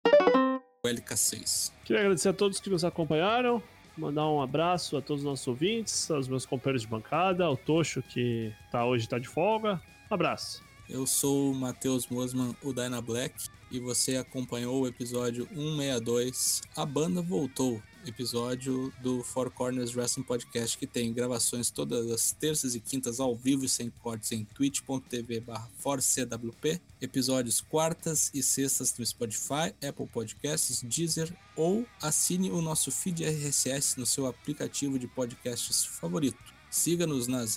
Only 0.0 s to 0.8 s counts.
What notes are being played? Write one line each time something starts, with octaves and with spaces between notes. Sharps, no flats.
A#4
D5
F#4
B4
C4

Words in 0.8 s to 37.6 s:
LK6. Queria agradecer a todos que nos acompanharam. Mandar um abraço a todos os nossos ouvintes, aos meus companheiros de bancada, ao Tocho que tá hoje tá de folga. Abraço. Eu sou o Matheus Mosman, o Dyna Black, e você acompanhou o episódio 162. A banda voltou. Episódio do Four Corners Wrestling Podcast, que tem gravações todas as terças e quintas ao vivo e sem cortes em twitch.tv forcewp, episódios quartas e sextas no Spotify, Apple Podcasts, Deezer ou assine o nosso feed RSS no seu aplicativo de podcasts favorito. Siga-nos nas